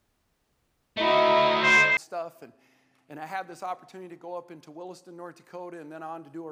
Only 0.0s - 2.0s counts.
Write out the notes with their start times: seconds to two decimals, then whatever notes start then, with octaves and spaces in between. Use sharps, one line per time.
0.97 A3 D#4 E4 F#4 D#5
1.62 C5